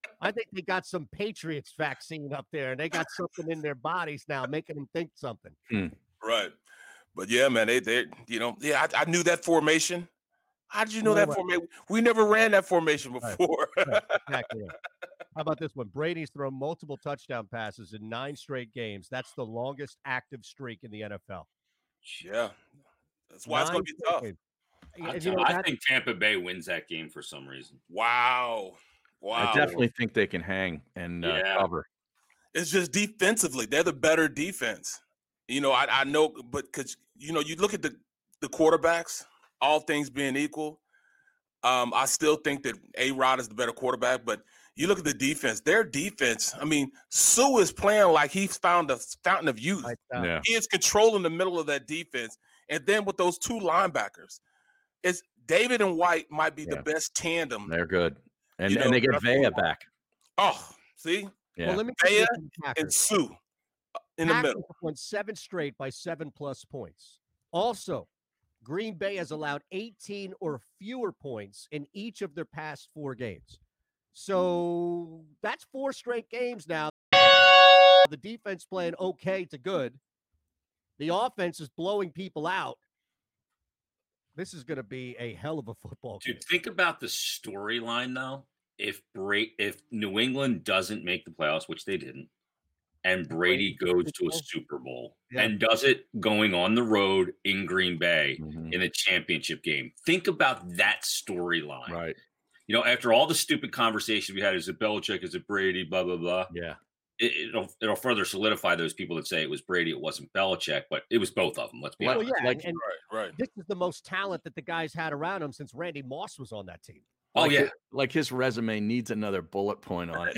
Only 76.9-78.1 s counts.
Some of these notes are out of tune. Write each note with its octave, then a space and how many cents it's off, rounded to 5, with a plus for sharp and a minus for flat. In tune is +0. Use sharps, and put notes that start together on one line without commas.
C#5 +0 F#5 +0